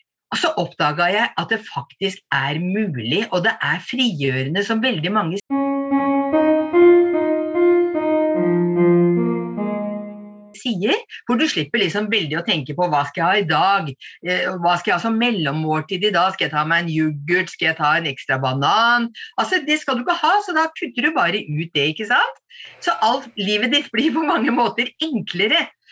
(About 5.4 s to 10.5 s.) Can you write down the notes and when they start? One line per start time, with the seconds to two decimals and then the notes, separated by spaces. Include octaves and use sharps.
5.51 C#4
5.91 C#4
6.32 D#4
6.73 F4
7.13 D#4
7.55 F4
7.95 D#4
8.36 F3
8.77 F3
9.17 A#3
9.58 G#3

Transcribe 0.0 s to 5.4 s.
Så oppdaga jeg at det faktisk er mulig, og det er frigjørende, som veldig mange